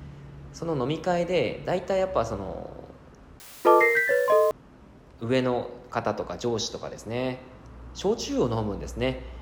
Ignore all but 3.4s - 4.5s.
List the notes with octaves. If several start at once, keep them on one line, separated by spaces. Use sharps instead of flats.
F4 A4 B4 D#5 A5 D6
A#4 A#6 C7
G6 B6
B4 C#5 A6
A4 D#5 C6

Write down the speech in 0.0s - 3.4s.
その飲み会で大体やっぱその